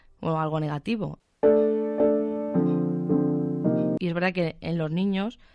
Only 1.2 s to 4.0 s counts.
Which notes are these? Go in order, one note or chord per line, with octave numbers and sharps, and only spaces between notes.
A3 D4 A4 D5
A3 D4 A4 D5
D3 F3 C4
D3 F3 C4
C3 F3 A#3 D#4